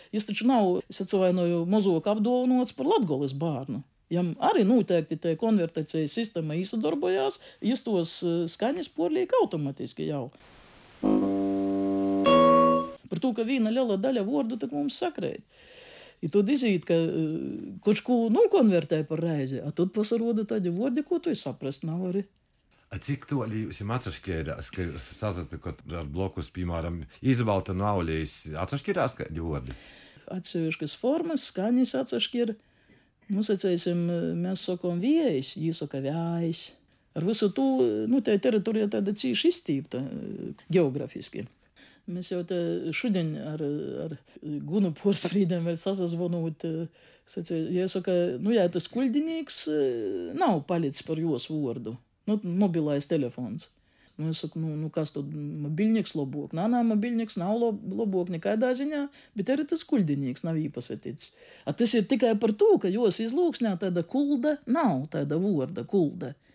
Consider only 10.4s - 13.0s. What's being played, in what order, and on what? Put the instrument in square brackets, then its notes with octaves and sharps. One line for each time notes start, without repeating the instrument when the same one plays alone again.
[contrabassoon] G#1
G2
[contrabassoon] E2 [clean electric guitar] C#5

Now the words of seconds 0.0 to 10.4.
Es taču nav, es atsevainoju, mozok apdovanots par latgolis bārnu. Jam arī noteikti tā konvertācijas sistēma īsadarbojās, jūs tos skaņas porliek automātiski jau.